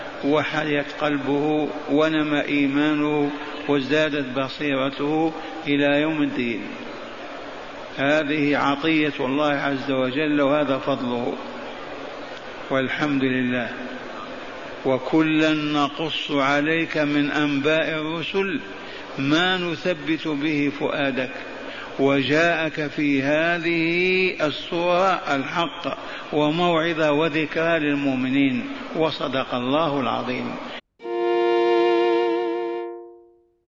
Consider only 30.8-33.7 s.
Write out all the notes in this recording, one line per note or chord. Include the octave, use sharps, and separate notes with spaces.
F4 A#4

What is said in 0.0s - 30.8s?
وحيت قلبه ونمى إيمانه وازدادت بصيرته إلى يوم الدين. هذه عطية الله عز وجل وهذا فضله. والحمد لله. وكلا نقص عليك من أنباء الرسل ما نثبت به فؤادك وجاءك في هذه الصورة الحق وموعظة وذكرى للمؤمنين وصدق الله العظيم.